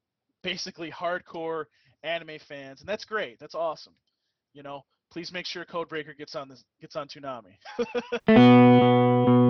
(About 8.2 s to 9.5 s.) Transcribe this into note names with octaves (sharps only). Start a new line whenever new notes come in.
A3
B2 B3
B2
B2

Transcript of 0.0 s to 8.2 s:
basically hardcore anime fans, and that's great. That's awesome. You know, please make sure Codebreaker gets on this gets on Toonami.